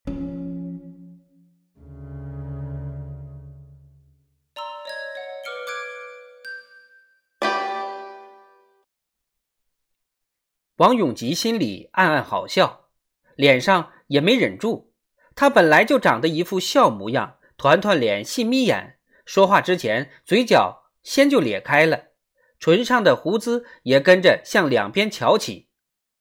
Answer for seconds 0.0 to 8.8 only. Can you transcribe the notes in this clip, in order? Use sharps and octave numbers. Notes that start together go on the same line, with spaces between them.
F3 C#4
D2 C#3
D5 A#5 C6 E6
C#5 D#5 G#6
C#5 F#5
B4 D6 F6 C#7 D7 G7
D6 F#6 G#6 D7
G6
G4 B4 D5